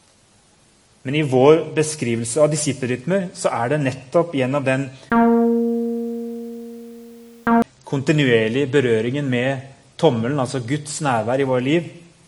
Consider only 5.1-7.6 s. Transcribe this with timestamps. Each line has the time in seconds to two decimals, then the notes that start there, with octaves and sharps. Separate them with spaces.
5.12 A#3
7.47 A#3